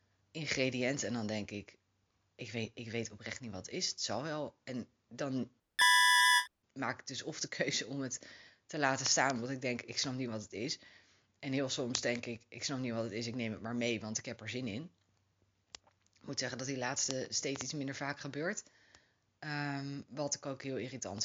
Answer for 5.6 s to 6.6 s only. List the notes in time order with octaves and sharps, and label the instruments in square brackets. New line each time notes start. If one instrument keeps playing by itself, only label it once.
[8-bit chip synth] B5 G#6 A6